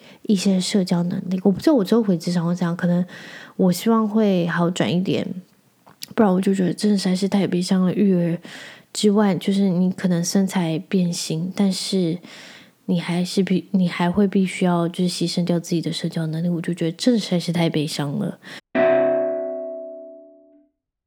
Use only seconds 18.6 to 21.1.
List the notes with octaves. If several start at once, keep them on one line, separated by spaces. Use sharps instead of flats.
C4 D4 F#4 E5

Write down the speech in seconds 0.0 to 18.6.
一些社交能力。我不知道我之后回职场会怎样，可能我希望会好转一点，不然我就觉得真的实在是太悲伤了。育儿之外，就是你可能身材变形，但是你还是必你还会必须要就是牺牲掉自己的社交能力，我就觉得真的实在是太悲伤了。